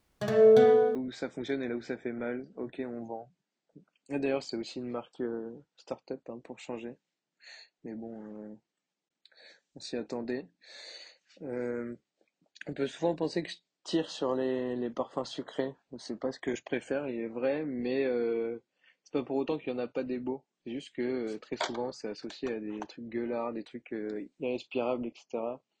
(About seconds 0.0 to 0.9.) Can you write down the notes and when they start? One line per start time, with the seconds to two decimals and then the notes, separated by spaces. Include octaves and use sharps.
0.21 G#3
0.28 A3
0.56 B3